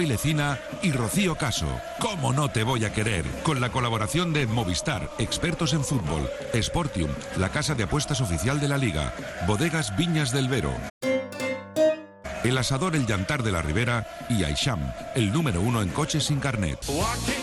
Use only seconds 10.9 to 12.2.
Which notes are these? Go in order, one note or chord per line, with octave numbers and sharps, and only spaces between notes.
G2 C4
D4
G2 C4
G2 D#4